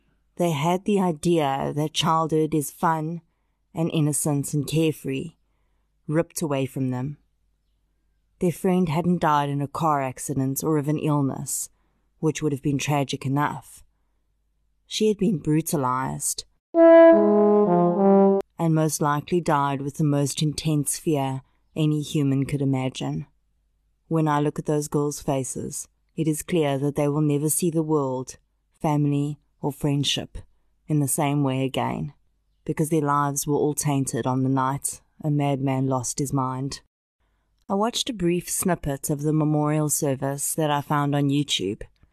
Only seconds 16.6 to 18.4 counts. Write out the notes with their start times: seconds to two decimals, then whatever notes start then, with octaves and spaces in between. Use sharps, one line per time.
16.76 E4
17.13 G#3
17.66 F3
17.96 G3